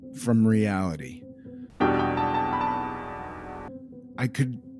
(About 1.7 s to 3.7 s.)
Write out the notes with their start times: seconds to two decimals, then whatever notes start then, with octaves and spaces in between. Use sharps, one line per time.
1.80 E2 B2 G3 D4 G5
1.99 G5
2.17 A5
2.34 A5
2.53 B5
2.61 A5
2.67 B5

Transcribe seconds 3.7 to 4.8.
I could